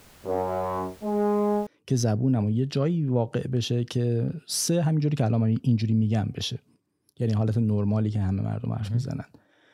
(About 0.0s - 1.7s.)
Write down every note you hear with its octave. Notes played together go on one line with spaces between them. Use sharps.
F#2
G#3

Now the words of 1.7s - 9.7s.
که زبونم یه جایی واقع بشه که سه همینجوری که الان اینجوری میگم بشه. یعنی حالت نرمالی که همه مردم حرف می‌زنن.